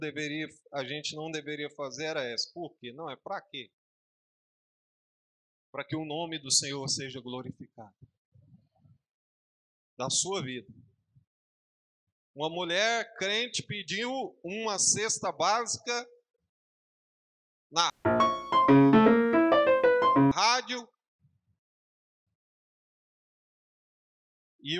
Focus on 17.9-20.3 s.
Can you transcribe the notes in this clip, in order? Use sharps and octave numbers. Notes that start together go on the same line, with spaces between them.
A#1
C#6
C6
C#3
A3
A#3
E4
D5
C5
B4
C6
C#3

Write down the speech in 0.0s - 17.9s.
deveria, a gente não deveria fazer era essa: por quê? Não, é para quê? Para que o nome do Senhor seja glorificado. Da sua vida. Uma mulher crente pediu uma cesta básica na